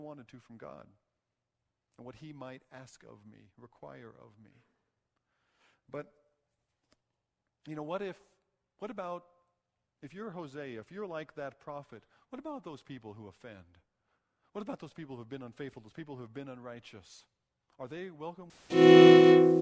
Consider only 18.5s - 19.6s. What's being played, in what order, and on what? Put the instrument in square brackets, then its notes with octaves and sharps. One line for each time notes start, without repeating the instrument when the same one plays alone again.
[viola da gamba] E3 C4 F#4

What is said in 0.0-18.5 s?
wanted to from God and what he might ask of me, require of me. But you know, what if, what about, if you're Hosea, if you're like that prophet, what about those people who offend? What about those people who have been unfaithful, those people who have been unrighteous? Are they welcome